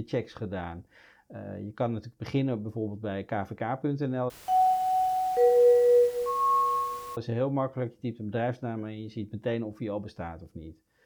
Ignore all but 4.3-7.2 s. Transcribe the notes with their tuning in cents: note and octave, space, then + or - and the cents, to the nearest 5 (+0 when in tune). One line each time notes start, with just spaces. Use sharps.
F#5 +15
B4 -30
C#6 -25